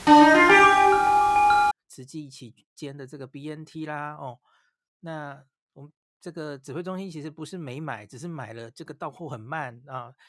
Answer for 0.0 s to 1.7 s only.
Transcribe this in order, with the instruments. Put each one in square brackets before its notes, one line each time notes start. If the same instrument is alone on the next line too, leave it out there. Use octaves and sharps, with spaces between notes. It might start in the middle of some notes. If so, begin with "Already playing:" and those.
[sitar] D4
D#4
F4
[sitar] G4 [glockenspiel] G#5
[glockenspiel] D6
G#5
F6
G#5
D6
G#5
F6